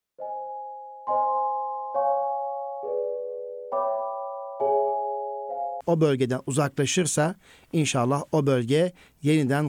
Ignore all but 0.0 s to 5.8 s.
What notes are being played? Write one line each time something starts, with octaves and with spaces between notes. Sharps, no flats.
C5 D#5 G#5
C5 D#5 G#5 C6
C#5 F5 G#5 C#6
G#4 B4 D5
C#5 E5 G5 B5 D6
G#4 C#5 E5 G#5
C5 F5 G#5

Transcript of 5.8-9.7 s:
o bölgeden uzaklaşırsa inşallah o bölge yeniden